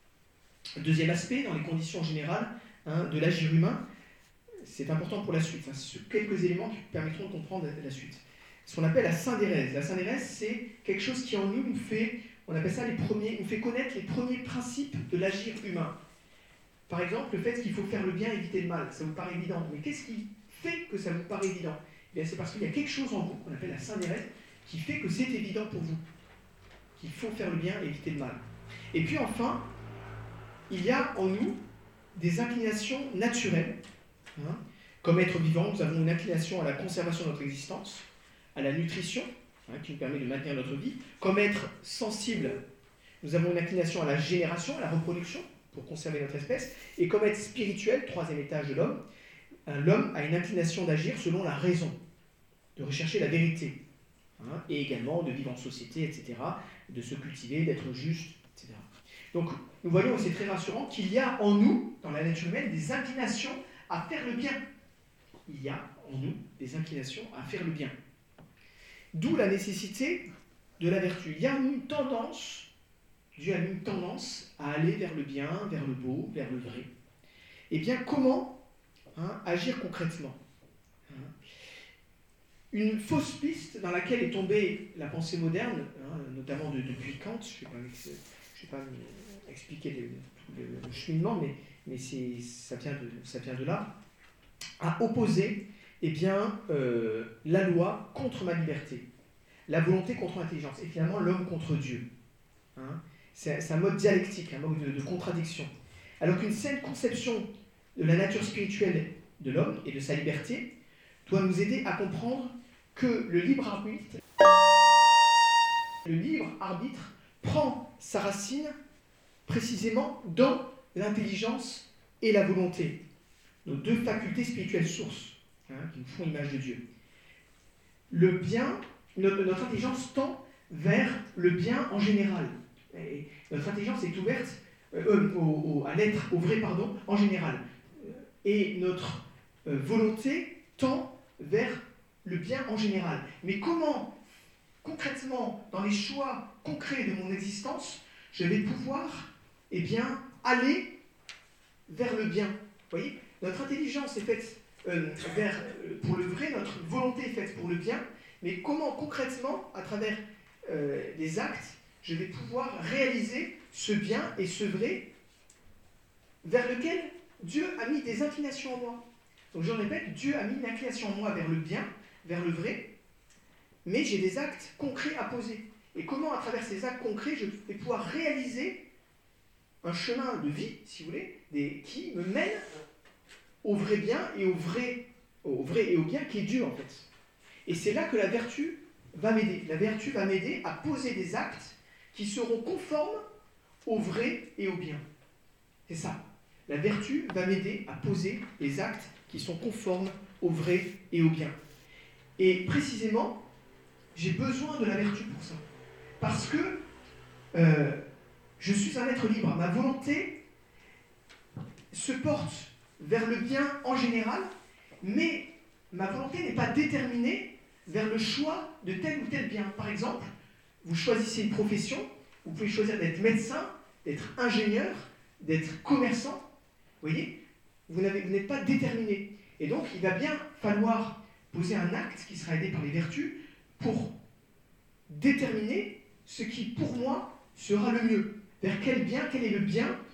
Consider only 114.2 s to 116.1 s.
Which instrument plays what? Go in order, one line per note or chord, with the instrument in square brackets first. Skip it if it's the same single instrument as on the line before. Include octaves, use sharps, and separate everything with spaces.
[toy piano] D5 D6 [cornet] A#5